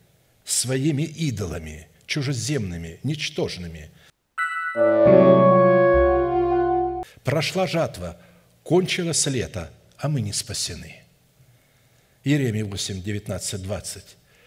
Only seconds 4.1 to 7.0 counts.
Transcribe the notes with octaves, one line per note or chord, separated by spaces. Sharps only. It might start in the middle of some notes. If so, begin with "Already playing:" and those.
E6 F#6 B6
A2 D5
C3 F#3 G3 C#5
F4 F#5
C2
F#5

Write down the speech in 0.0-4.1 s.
своими идолами, чужеземными, ничтожными?